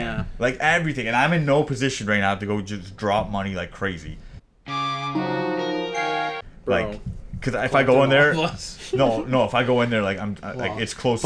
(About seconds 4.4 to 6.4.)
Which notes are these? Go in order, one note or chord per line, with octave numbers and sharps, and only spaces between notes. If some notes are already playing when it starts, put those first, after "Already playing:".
C#3 G#5 D6
F3 F#3 D#4 F#4
A#4
D#3 C#5 F5 G5 G#5 C7